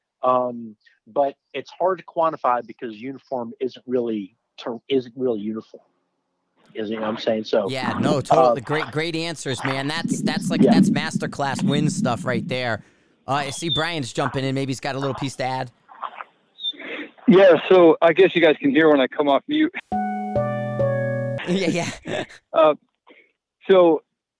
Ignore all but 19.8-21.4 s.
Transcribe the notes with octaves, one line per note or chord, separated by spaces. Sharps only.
G#3 F#5
B2 D5
B2 C#5